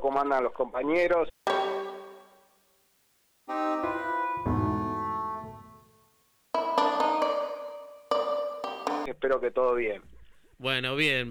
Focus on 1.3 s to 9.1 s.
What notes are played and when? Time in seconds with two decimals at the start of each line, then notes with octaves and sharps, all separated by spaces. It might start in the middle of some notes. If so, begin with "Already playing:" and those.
1.47 G3 C#5
3.48 C4 D#4 G4
3.83 E4 F4 B4 C5
4.46 E2 G#2 B2 A3
6.54 E4
6.78 D4
7.00 D#4
7.22 D5
8.11 D5
8.64 G4
8.87 D3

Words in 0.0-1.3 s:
¿Cómo andan los compañeros?